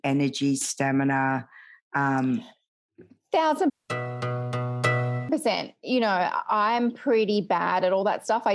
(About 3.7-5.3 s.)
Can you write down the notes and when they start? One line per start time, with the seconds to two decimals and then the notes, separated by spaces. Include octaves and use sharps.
3.90 B2 E5
4.22 B2
4.53 B2
4.84 B2 E5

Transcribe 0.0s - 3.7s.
energy, stamina? Um, Thousand